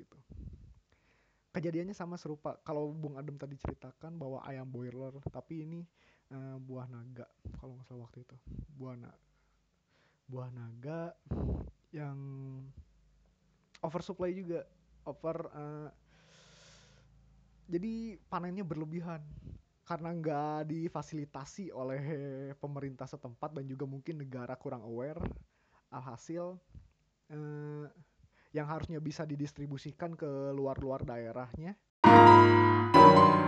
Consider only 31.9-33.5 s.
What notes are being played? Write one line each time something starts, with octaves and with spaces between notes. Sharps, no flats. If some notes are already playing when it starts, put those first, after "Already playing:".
G#2 F3 A#3 A#5
A#5
B5
G2 D#3 F#3 B5
C6